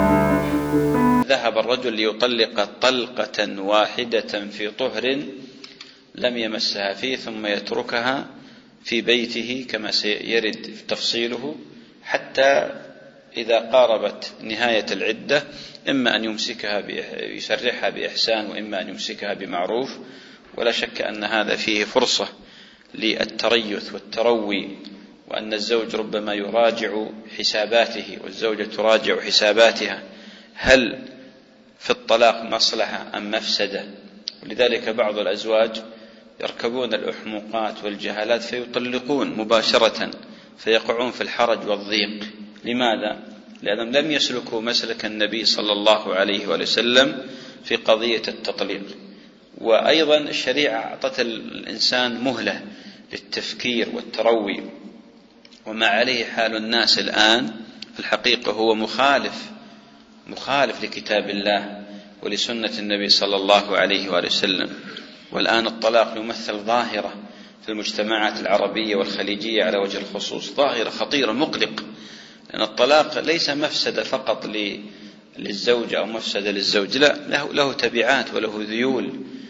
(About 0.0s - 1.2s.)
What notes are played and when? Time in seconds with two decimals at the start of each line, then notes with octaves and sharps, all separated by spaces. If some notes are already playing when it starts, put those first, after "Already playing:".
Already playing: D2 G3 D4
0.09 D3
0.30 D4
0.52 D3
0.73 D3
0.94 B3